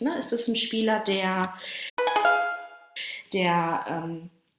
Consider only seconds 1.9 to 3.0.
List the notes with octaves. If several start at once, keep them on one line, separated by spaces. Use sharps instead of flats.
B4
G#5
G#4
F5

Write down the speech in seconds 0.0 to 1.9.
Ne? Ist das ein Spieler, der,